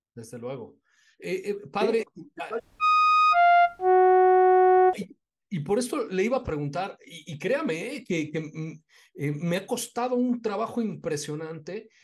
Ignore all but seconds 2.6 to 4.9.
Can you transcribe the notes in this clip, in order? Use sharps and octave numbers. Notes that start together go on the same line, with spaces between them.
D#6
F5
F#4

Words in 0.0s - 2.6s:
Desde luego. Eh, eh, padre,